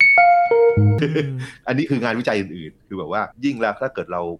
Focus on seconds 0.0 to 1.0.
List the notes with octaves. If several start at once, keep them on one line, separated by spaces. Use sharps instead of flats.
C#7
F5
A#4
G#2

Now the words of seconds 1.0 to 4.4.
อันนี้คืองานวิจัยอื่นๆ คือแบบว่ายิ่งแล้วถ้าเกิดเรา